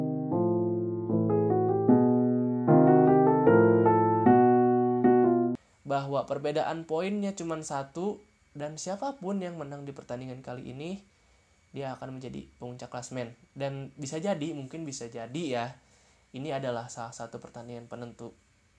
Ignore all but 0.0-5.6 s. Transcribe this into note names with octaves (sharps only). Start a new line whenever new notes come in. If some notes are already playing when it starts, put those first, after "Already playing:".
Already playing: C3 D#3
A2 F3
A2 E3
G#4
F#4
G4
B2 G#4
C3 D#3 F4
F#4
G4
A4
A2 F3 A#4
A4
B2 F#4
B2 F#4
F4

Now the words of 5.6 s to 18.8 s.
bahwa perbedaan poinnya cuma satu dan siapa pun yang menang di pertandingan kali ini dia akan menjadi puncak klasmen dan bisa jadi mungkin bisa jadi ya ini adalah salah satu pertandingan penentu